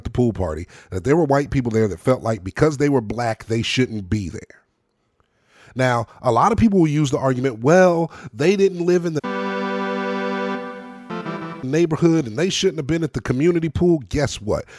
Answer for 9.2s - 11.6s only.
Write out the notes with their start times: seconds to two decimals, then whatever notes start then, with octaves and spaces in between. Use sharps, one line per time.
9.24 G3 B3
11.10 F3 A3
11.25 E3 G3
11.42 E3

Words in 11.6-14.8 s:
neighborhood and they shouldn't have been at the community pool. Guess what?